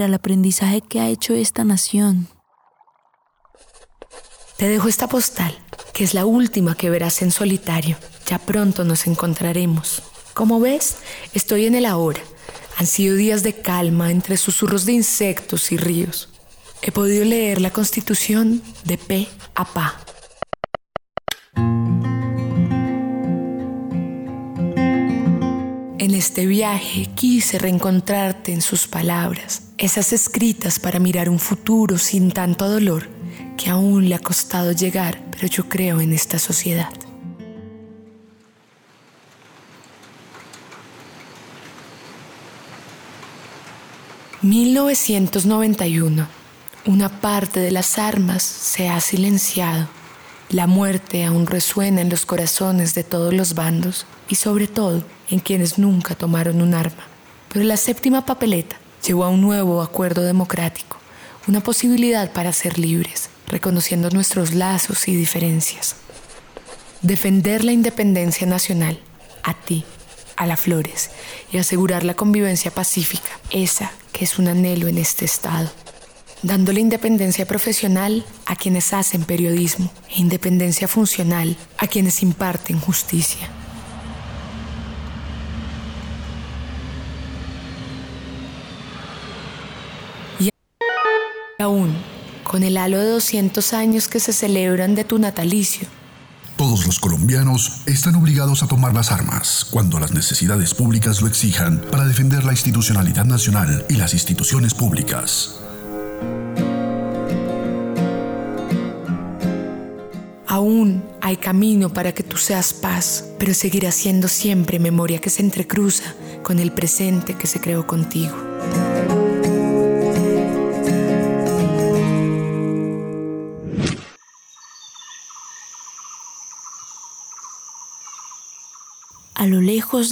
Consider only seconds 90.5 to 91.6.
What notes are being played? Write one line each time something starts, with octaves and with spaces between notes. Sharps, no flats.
A#4
F#5
D#6
A4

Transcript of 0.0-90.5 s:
al aprendizaje que ha hecho esta nación. Te dejo esta postal, que es la última que verás en solitario. Ya pronto nos encontraremos. Como ves, estoy en el ahora. Han sido días de calma entre susurros de insectos y ríos. He podido leer la constitución de pe a pa. En este viaje quise reencontrarte en sus palabras, esas escritas para mirar un futuro sin tanto dolor que aún le ha costado llegar, pero yo creo en esta sociedad. 1991. Una parte de las armas se ha silenciado. La muerte aún resuena en los corazones de todos los bandos y sobre todo en quienes nunca tomaron un arma. Pero la séptima papeleta llevó a un nuevo acuerdo democrático, una posibilidad para ser libres, reconociendo nuestros lazos y diferencias. Defender la independencia nacional, a ti, a la Flores, y asegurar la convivencia pacífica, esa que es un anhelo en este estado, dándole independencia profesional a quienes hacen periodismo e independencia funcional a quienes imparten justicia. Y